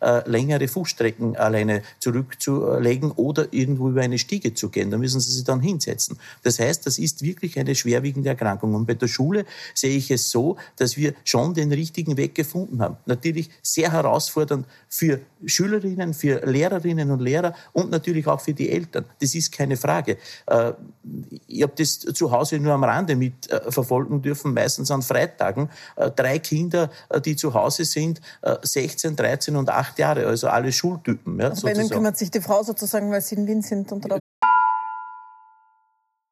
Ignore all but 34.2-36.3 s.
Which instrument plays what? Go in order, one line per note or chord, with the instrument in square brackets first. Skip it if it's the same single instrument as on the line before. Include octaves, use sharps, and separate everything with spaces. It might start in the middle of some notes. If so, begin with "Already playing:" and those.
[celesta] A5 B5 F6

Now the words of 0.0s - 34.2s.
längere Fußstrecken alleine zurückzulegen oder irgendwo über eine Stiege zu gehen. Da müssen sie sich dann hinsetzen. Das heißt, das ist wirklich eine schwerwiegende Erkrankung. Und bei der Schule sehe ich es so, dass wir schon den richtigen Weg gefunden haben. Natürlich sehr herausfordernd für Schülerinnen, für Lehrerinnen und Lehrer und natürlich auch für die Eltern. Das ist keine Frage ich habe das zu Hause nur am Rande mitverfolgen äh, dürfen, meistens an Freitagen. Äh, drei Kinder, äh, die zu Hause sind, 16, 13 und 8 Jahre, also alle Schultypen. Ja, Bei ihnen kümmert sich die Frau sozusagen, weil sie in Wien sind unter der